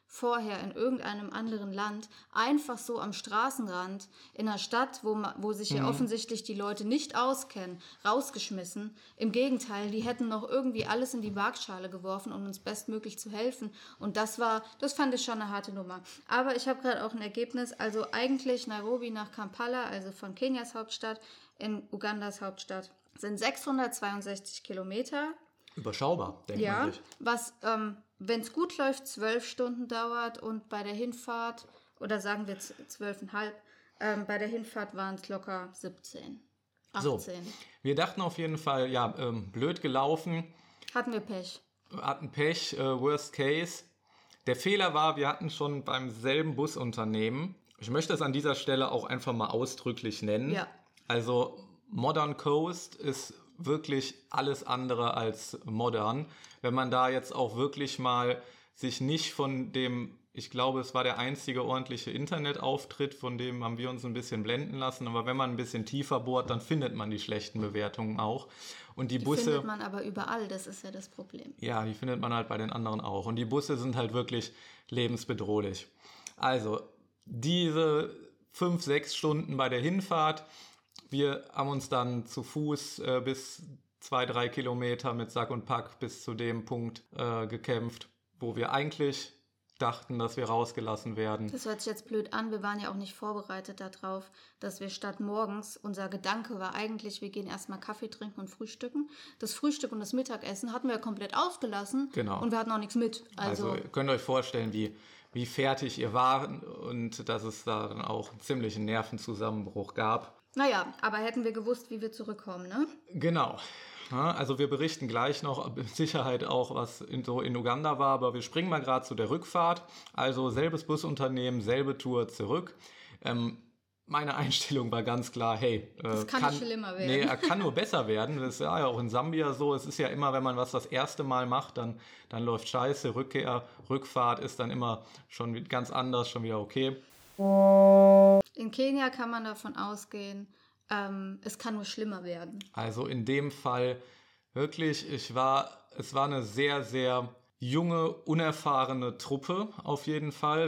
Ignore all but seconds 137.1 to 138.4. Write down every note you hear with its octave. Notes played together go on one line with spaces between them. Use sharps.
G3